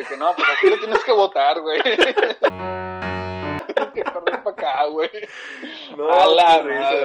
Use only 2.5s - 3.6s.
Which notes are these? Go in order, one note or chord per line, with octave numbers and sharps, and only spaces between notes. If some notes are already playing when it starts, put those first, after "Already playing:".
Already playing: F#2
F#3
F#2
D3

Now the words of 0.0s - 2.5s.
De que no, pues aquí lo tienes que votar, güey. Tienes